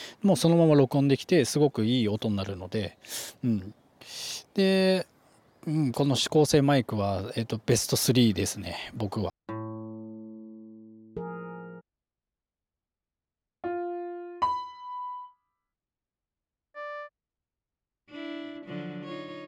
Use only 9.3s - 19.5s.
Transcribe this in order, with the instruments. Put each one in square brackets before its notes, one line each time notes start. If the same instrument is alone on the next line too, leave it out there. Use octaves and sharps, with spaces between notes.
[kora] A2
[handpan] F3 G#4 A#4
[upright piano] F4
B5
[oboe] D5
[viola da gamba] D4 E4
D3 F3 F#3
D#4 F4 C#5